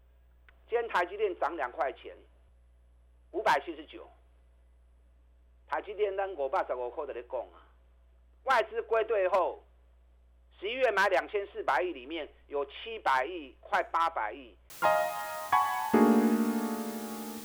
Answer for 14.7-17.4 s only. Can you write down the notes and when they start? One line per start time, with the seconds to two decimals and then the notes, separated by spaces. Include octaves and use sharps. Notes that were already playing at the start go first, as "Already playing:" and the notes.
14.82 D#5 F5 G#5 A#5 C6 F6
15.52 F#5 G#5 A5 B5 C#6 G#6
15.93 A3 A#3 D4 D#4 F#4 G#4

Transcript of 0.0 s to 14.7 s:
今天台积电涨两块钱。五百七十九，台积电单五百十五块的在讲啊，外资归队后，十一月买两千四百亿，里面有七百亿、快八百亿，